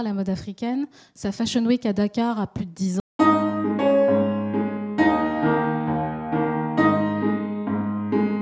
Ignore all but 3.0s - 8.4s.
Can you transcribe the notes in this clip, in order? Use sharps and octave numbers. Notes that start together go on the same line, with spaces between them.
G#2 D#4 D#5
G#3
C#4 C#5
G#2
G#3
D#2 D#4 D#5
D#3 A#3
D#2
D#3 A#3
G#2 D#4 D#5
G#3
G#2
G#3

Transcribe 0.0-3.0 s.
la mode africaine. Sa Fashion Week à Dakar a plus de 10